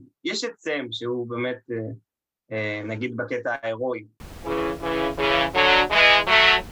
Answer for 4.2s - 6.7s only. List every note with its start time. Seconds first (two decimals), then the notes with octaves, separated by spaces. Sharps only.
4.44 C#3 E3
4.81 C#3 E3
5.17 C#3 E3
5.54 D3 F#3
5.91 E3 G#3
6.27 F#3 A3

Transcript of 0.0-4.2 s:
יש את סם שהוא באמת, אה, אה, נגיד בקטע ההירואי,